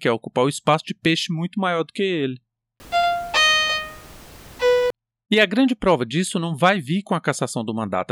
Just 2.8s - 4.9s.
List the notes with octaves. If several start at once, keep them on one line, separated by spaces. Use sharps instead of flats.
F5
D#5
B4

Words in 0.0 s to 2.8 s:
quer ocupar o espaço de peixe muito maior do que ele.